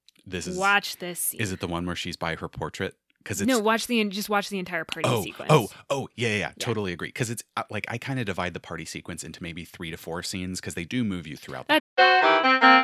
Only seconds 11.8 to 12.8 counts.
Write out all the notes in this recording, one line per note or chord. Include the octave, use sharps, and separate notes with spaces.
F#4 C5
D#3 E3 E4 G4
C4
A#3 C4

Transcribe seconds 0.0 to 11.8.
This is. watch this scene Is it the one where she's by her portrait? Because it's no watch the just watch the entire party Oh, sequence oh, oh, yeah, yeah, yeah, totally agree. Because it's uh, like I kind of divide the party sequence into maybe three to four scenes because they do move you throughout the house.